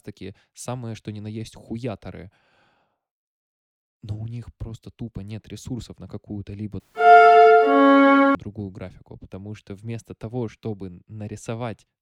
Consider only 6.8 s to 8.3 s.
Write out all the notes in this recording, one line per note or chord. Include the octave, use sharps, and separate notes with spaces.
A4 F5
C#4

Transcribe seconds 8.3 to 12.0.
другую графику, потому что вместо того, чтобы нарисовать